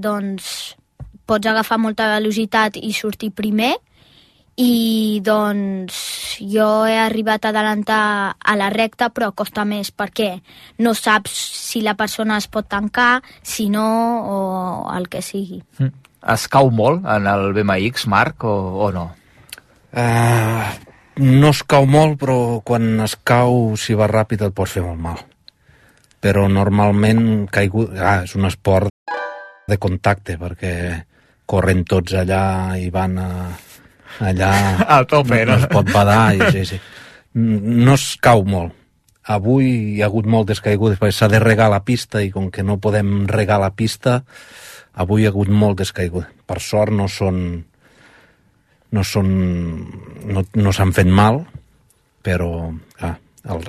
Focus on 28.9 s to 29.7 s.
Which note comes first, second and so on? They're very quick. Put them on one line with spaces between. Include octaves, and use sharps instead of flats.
G#5 B4 D5 G5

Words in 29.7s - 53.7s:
de contacte, perquè corren tots allà i van a, allà... Al tope, no? No es pot badar i sí, sí. No es cau molt. Avui hi ha hagut moltes caigudes, perquè s'ha de regar la pista i com que no podem regar la pista, avui hi ha hagut moltes caigudes. Per sort no són no són no, no s'han fet mal però ah, el,